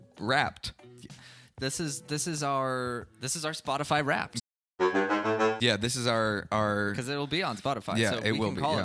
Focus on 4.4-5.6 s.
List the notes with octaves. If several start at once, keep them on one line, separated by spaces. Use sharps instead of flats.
F#2
G2
G#2
A2
A2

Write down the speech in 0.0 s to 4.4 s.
wrapped. this is this is our this is our Spotify Wrapped.